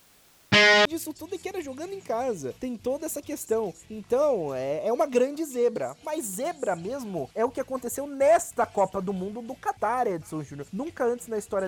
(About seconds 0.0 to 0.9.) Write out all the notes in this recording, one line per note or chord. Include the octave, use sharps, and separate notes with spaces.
G#3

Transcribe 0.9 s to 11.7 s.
disso tudo é que era jogando em casa. Tem toda essa questão. Então, é, é uma grande zebra. Mas zebra mesmo é o que aconteceu nesta Copa do Mundo do Catar, Edson Júnior. Nunca antes na história